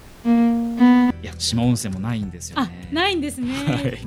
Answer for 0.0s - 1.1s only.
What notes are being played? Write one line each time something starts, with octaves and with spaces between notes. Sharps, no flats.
A#3
B3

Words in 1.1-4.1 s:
いや島温泉もないんですよあねないんですね、はい。